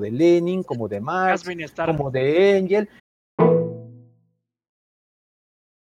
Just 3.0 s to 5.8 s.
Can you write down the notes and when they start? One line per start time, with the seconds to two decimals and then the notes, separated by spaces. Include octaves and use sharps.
3.39 A#2 E3 A3 B3